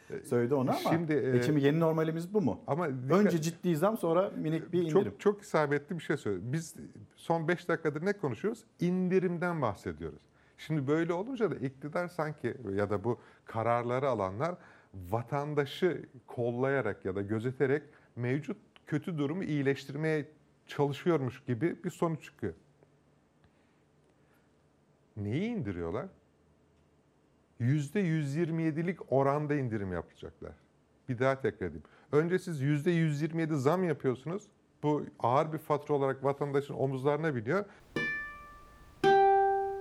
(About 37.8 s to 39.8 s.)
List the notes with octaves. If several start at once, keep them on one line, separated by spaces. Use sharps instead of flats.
D5
G4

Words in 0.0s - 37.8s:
söyledi onu ama Şimdi, e, e, şimdi yeni normalimiz bu mu? Ama Önce ciddi zam sonra minik bir indirim. Çok çok isabetli bir şey söyledi. Biz son 5 dakikadır ne konuşuyoruz? İndirimden bahsediyoruz. Şimdi böyle olunca da iktidar sanki ya da bu kararları alanlar vatandaşı kollayarak ya da gözeterek mevcut kötü durumu iyileştirmeye çalışıyormuş gibi bir sonuç çıkıyor. Neyi indiriyorlar? %127'lik oranda indirim yapacaklar. Bir daha tekrar edeyim. Önce siz %127 zam yapıyorsunuz. Bu ağır bir fatura olarak vatandaşın omuzlarına biniyor.